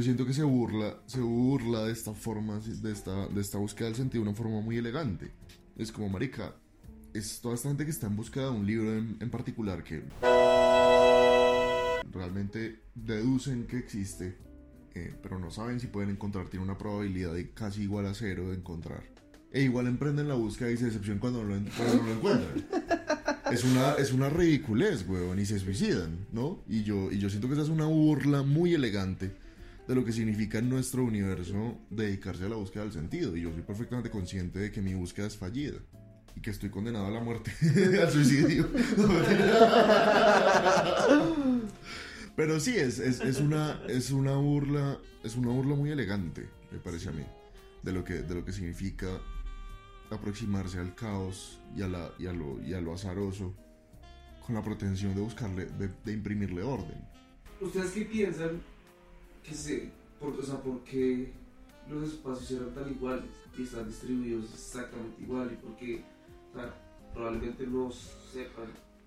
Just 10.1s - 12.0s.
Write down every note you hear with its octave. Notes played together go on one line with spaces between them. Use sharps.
B2 B4 E5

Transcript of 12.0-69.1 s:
realmente deducen que existe, eh, pero no saben si pueden encontrar, tiene una probabilidad de casi igual a cero de encontrar. E igual emprenden la búsqueda y se decepcionan cuando no lo, encuentran. Es una, es una ridiculez, weón, y se suicidan, ¿no? Y yo, y yo siento que esa es una burla muy elegante de lo que significa en nuestro universo dedicarse a la búsqueda del sentido. Y yo soy perfectamente consciente de que mi búsqueda es fallida y que estoy condenado a la muerte, al suicidio. Pero sí, es, es, es, una, es una burla, es una burla muy elegante, me parece a mí, de lo que, de lo que significa aproximarse al caos y a, la, y a, lo, y a lo azaroso con la pretensión de buscarle, de, de imprimirle orden. ¿Ustedes qué piensan que se, por, o sea, por qué los espacios eran tan iguales y están distribuidos exactamente igual y por qué o sea, probablemente no sepan,